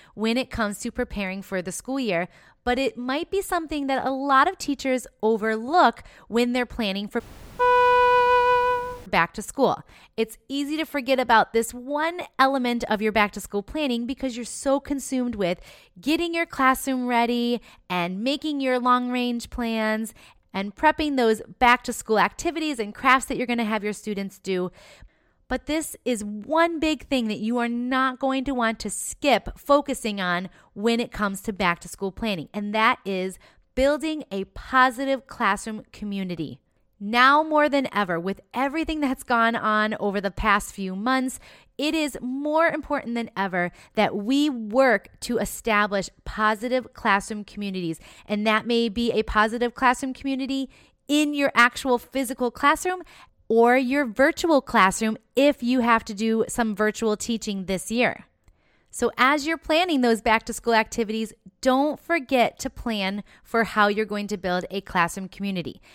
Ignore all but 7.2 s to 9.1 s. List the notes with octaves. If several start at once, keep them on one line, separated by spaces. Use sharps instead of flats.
B4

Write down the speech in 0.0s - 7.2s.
when it comes to preparing for the school year, but it might be something that a lot of teachers overlook when they're planning for